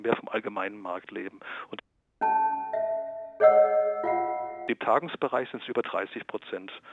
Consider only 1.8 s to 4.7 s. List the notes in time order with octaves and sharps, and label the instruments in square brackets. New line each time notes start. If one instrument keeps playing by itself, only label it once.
[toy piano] C#4 A5
E5
G#4 C#5 D#5 F#5 E6
F4 F5 F#5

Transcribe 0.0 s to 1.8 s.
mehr vom allgemeinen Markt leben. Und